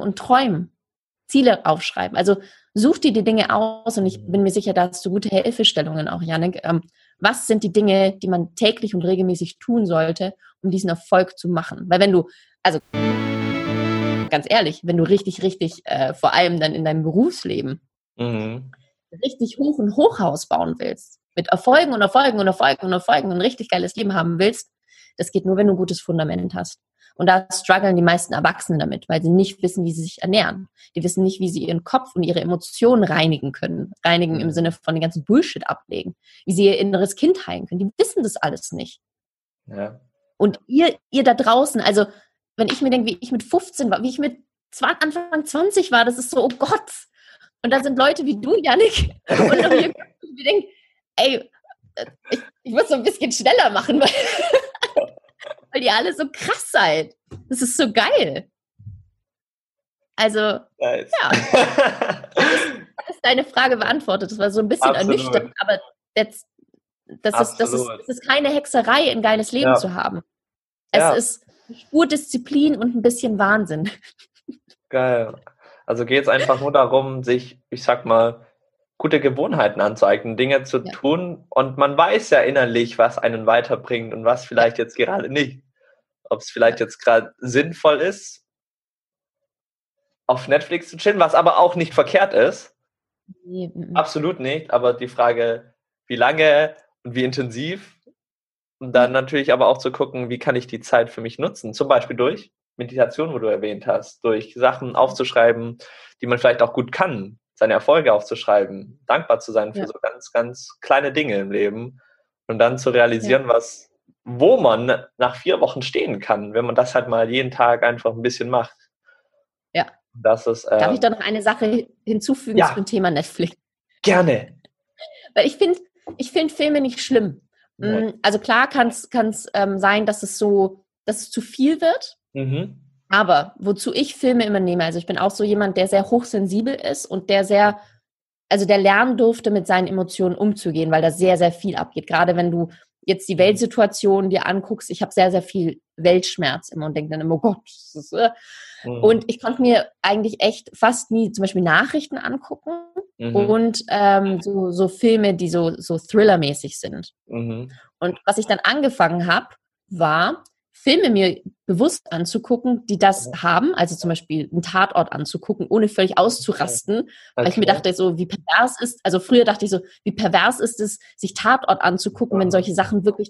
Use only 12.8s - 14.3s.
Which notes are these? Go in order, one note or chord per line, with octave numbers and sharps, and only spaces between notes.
A2 E3 D4
A3
B3
C#4
C#4
E4
A2 E3 D4
D4
E4
D4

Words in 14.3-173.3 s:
ganz ehrlich, wenn du richtig, richtig, äh, vor allem dann in deinem Berufsleben, mhm. Richtig hoch ein Hochhaus bauen willst, mit Erfolgen und Erfolgen und Erfolgen und Erfolgen ein richtig geiles Leben haben willst, das geht nur, wenn du ein gutes Fundament hast. Und da strugglen die meisten Erwachsenen damit, weil sie nicht wissen, wie sie sich ernähren. Die wissen nicht, wie sie ihren Kopf und ihre Emotionen reinigen können. Reinigen im Sinne von den ganzen Bullshit ablegen. Wie sie ihr inneres Kind heilen können. Die wissen das alles nicht. Ja. Und ihr, ihr da draußen, also wenn ich mir denke, wie ich mit 15 war, wie ich mit Anfang 20 war, das ist so, oh Gott. Und da sind Leute wie du, Janik, und noch hier, die denken, ey, ich, ich muss so ein bisschen schneller machen, weil, weil ihr alle so krass seid. Das ist so geil. Also, nice. ja. Das ist deine Frage beantwortet. Das war so ein bisschen Absolut. ernüchternd, aber das, das, ist, das, ist, das ist keine Hexerei, ein geiles Leben ja. zu haben. Es ja. ist Spurdisziplin und ein bisschen Wahnsinn. Geil. Also geht es einfach nur darum, sich, ich sag mal, gute Gewohnheiten anzueignen, Dinge zu ja. tun. Und man weiß ja innerlich, was einen weiterbringt und was vielleicht jetzt gerade nicht. Ob es vielleicht jetzt gerade sinnvoll ist, auf Netflix zu chillen, was aber auch nicht verkehrt ist. Nee. Absolut nicht. Aber die Frage, wie lange und wie intensiv. Und dann natürlich aber auch zu gucken, wie kann ich die Zeit für mich nutzen. Zum Beispiel durch Meditation, wo du erwähnt hast, durch Sachen aufzuschreiben, die man vielleicht auch gut kann, seine Erfolge aufzuschreiben, dankbar zu sein für ja. so ganz, ganz kleine Dinge im Leben und dann zu realisieren, ja. was, wo man nach vier Wochen stehen kann, wenn man das halt mal jeden Tag einfach ein bisschen macht. Ja. Das ist, äh, Darf ich da noch eine Sache hinzufügen ja. zum Thema Netflix? Gerne. Weil ich finde, ich finde Filme nicht schlimm. Ja. Mm, also klar kann es ähm, sein, dass es so, dass es zu viel wird. Mhm. Aber wozu ich Filme immer nehme, also ich bin auch so jemand, der sehr hochsensibel ist und der sehr, also der lernen durfte, mit seinen Emotionen umzugehen, weil da sehr, sehr viel abgeht. Gerade wenn du jetzt die mhm. Weltsituation dir anguckst, ich habe sehr, sehr viel Weltschmerz immer und denke dann immer, oh Gott, ist, äh. mhm. und ich konnte mir eigentlich echt fast nie zum Beispiel Nachrichten angucken mhm. und ähm, so, so Filme, die so, so Thriller-mäßig sind. Mhm. Und was ich dann angefangen habe, war, Filme mir bewusst anzugucken, die das haben, also zum Beispiel einen Tatort anzugucken, ohne völlig auszurasten, okay. weil ich mir dachte, so wie pervers ist, also früher dachte ich so, wie pervers ist es, sich Tatort anzugucken, wenn solche Sachen wirklich